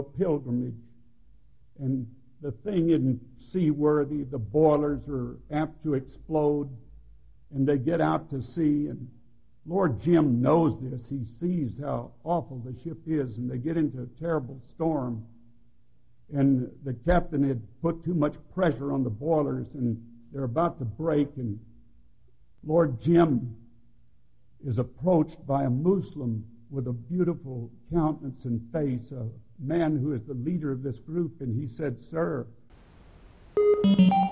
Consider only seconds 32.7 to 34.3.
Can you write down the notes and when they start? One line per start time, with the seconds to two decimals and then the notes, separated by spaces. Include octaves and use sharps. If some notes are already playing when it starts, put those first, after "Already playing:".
33.57 G#4
33.84 G3
33.99 F#3
34.11 G5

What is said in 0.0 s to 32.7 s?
a pilgrimage. And the thing isn't seaworthy. The boilers are apt to explode. And they get out to sea. And Lord Jim knows this. He sees how awful the ship is. And they get into a terrible storm. And the captain had put too much pressure on the boilers. And they're about to break. And Lord Jim is approached by a Muslim with a beautiful countenance and face, a man who is the leader of this group, and he said, Sir,